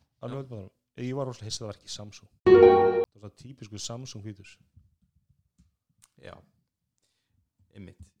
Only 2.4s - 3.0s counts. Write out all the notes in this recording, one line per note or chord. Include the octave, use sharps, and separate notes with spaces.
F#4
A#4
G5